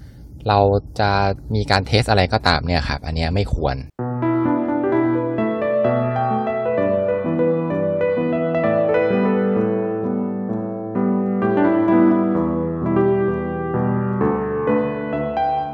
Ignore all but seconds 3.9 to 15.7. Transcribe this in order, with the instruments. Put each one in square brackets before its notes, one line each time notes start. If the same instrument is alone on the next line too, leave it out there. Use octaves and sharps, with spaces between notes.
[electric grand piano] B2
E4
B3 D4
D4
G4
B2 E4
B4
A3 E5
D5
B2 E5
G5
A3
E5
B4
G2 D5
B4
E3 B3
B4
G2 D5
B4
E3 B3
E5
E5
A2 D5
A4
B4
G3 B3
A4
A2
G3 B3
A2
G3 B3
A2 G4
D4
E4
G3 B3 E4
E4
E2
B2 G3 E4
G4
E2
B2 G3
D2 A4
D3 A3 B4
D2 E5
G5